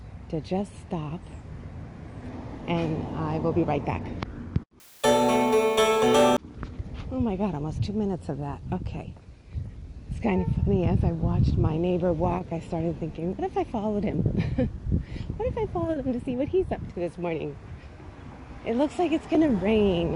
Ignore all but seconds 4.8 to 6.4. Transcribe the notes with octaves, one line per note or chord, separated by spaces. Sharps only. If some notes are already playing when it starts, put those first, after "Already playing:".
B2 A4 D5
A3
A3
A3 E4 A4
B2
D4 G4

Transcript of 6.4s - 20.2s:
Oh my God, almost two minutes of that. Okay. Kind of funny. As I watched my neighbor walk, I started thinking, what if I followed him? what if I followed him to see what he's up to this morning? It looks like it's going to rain.